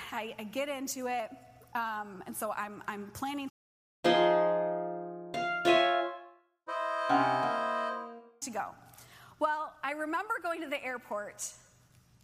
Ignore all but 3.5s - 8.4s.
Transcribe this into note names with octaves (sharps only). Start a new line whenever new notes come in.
F3 D#4 G#4 C6
F5
F4 C#5 E5 G#5
E4 C5 D#5
C3 C#4 F#5
A#3